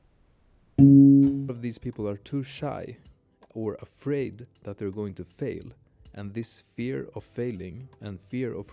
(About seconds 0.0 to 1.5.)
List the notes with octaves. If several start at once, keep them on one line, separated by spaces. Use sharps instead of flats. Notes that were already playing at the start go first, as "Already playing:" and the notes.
C#3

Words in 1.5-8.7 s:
of these people are too shy or afraid that they're going to fail. And this fear of failing and fear of